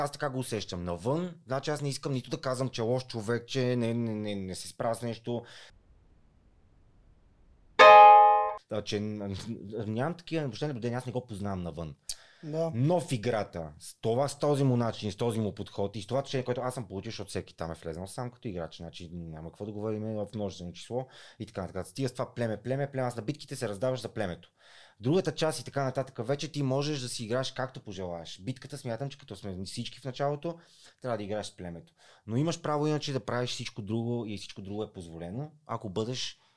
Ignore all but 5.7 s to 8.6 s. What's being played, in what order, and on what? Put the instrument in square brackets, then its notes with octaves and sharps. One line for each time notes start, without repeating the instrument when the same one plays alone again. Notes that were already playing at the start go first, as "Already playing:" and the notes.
[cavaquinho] A4 C5 D#5 G#5